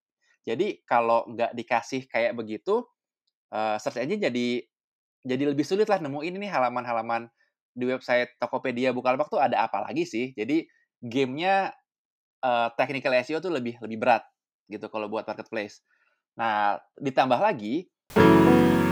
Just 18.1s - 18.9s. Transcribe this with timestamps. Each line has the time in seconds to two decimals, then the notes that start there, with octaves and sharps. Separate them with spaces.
18.16 F#2 C#3 E3 A3
18.47 B3